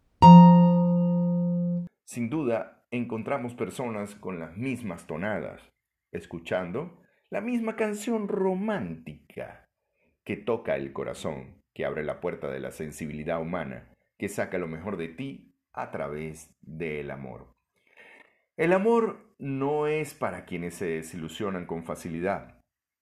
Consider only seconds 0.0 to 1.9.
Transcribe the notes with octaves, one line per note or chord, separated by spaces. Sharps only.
F3 A#5